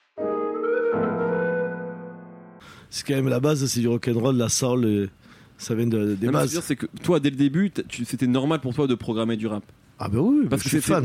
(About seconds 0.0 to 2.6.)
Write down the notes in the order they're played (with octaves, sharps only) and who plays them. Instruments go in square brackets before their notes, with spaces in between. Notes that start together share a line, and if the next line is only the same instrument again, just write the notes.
[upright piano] G3 A#3 D#4 [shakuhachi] G#4
[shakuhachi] A4
A#4
B4
A#4
[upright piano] A2 F3 G#3 B3 [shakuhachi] A4
[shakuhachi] A#4
A#4
B4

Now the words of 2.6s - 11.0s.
C'est quand même la base, c'est du rock'n'roll, la soul, ça vient de- des Non, mais ce que je veux bases. dire, c'est que toi, dès le début, c'était normal pour toi de programmer du rap. Ah ben oui, Parce que c'est c'est- fan.